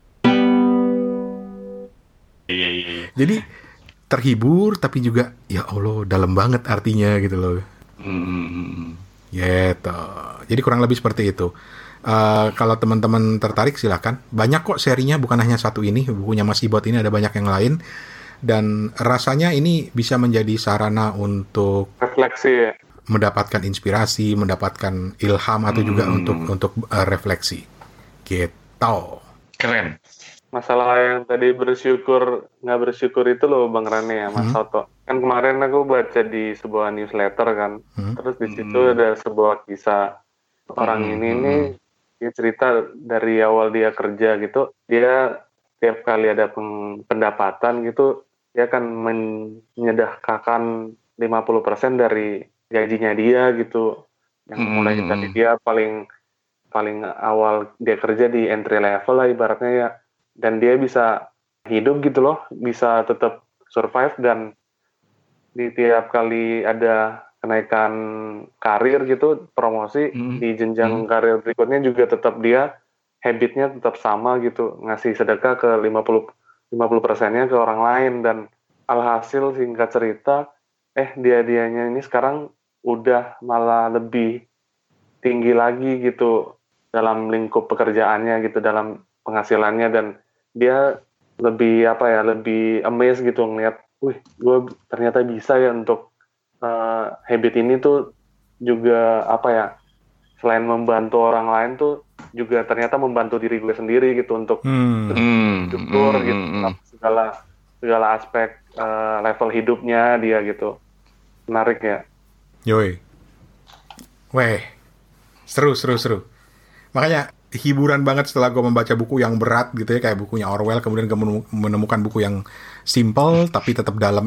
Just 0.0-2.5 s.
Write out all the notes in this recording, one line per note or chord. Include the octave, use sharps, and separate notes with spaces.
G3 B3 G4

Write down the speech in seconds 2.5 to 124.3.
iya iya. iya. Jadi terhibur tapi juga ya Allah dalam banget artinya gitu loh. Hmm, hmm. Gitu. Jadi kurang lebih seperti itu. Eh, kalau teman-teman tertarik silahkan. Banyak kok serinya bukan hanya satu ini. Bukunya Mas Ibot ini ada banyak yang lain. Dan rasanya ini bisa menjadi sarana untuk refleksi ya mendapatkan inspirasi, mendapatkan ilham atau juga Hmm. untuk untuk eh, refleksi. Gitu. Keren. masalah yang tadi bersyukur nggak bersyukur itu loh bang Rane ya mas Hmm. Soto kan kemarin aku baca di sebuah newsletter kan Hmm. terus di situ Hmm. ada sebuah kisah orang Hmm, ini hmm, nih dia cerita dari awal dia kerja gitu dia tiap kali ada pendapatan gitu dia akan menyedekahkan 50% dari gajinya dia gitu yang Hmm, mulai hmm, hmm. dia paling paling awal dia kerja di entry level lah ibaratnya ya dan dia bisa hidup gitu loh bisa tetap survive dan di tiap kali ada kenaikan karir gitu promosi Hmm. di jenjang Hmm. karir berikutnya juga tetap dia habitnya tetap sama gitu ngasih sedekah ke 50 50 persennya ke orang lain dan alhasil singkat cerita eh dia dianya ini sekarang udah malah lebih tinggi lagi gitu dalam lingkup pekerjaannya gitu dalam penghasilannya dan dia lebih apa ya lebih amazed gitu ngeliat, wih gue ternyata bisa ya untuk eh, habit ini tuh juga apa ya selain membantu orang lain tuh juga ternyata membantu diri gue sendiri gitu untuk Hmm. Hmm, syukur hmm, gitu hmm, hmm. segala segala aspek eh, level hidupnya dia gitu menarik ya Yoi. Weh, seru, seru, seru. Makanya hiburan banget setelah gue membaca buku yang berat gitu ya, kayak bukunya Orwell, kemudian gue menemu- menemukan buku yang simple tapi tetap dalam